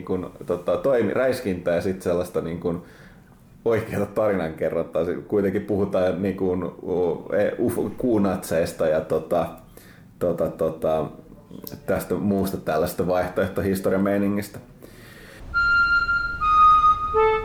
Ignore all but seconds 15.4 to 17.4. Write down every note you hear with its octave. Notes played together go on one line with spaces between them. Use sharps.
F6
D#6
A4